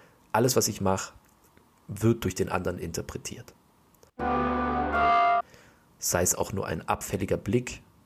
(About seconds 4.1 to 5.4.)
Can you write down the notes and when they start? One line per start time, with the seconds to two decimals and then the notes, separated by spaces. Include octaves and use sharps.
4.19 D2 B3 F4 G4
4.93 E4 F#4 D#5 F5 D6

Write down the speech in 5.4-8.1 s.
Sei es auch nur ein abfälliger Blick,